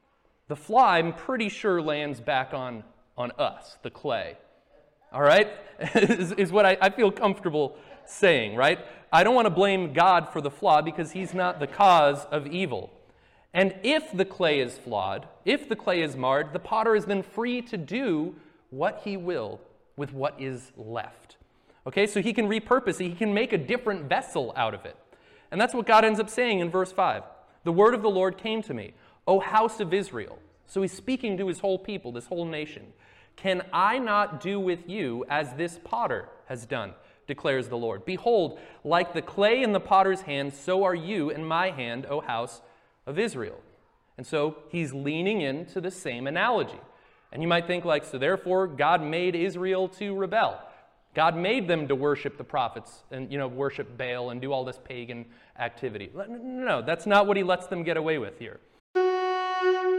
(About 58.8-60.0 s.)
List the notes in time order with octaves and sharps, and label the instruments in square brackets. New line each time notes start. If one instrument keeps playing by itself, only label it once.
[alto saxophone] F#4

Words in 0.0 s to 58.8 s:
The fly, I'm pretty sure, lands back on, on us, the clay. All right? is, is what I, I feel comfortable saying, right? I don't want to blame God for the flaw because he's not the cause of evil. And if the clay is flawed, if the clay is marred, the potter is then free to do what he will with what is left. Okay, so he can repurpose it, he can make a different vessel out of it. And that's what God ends up saying in verse 5. The word of the Lord came to me. O house of Israel. So he's speaking to his whole people, this whole nation. Can I not do with you as this potter has done? declares the Lord. Behold, like the clay in the potter's hand, so are you in my hand, O house of Israel. And so he's leaning into the same analogy. And you might think, like, so therefore God made Israel to rebel. God made them to worship the prophets and, you know, worship Baal and do all this pagan activity. No, no, that's not what he lets them get away with here.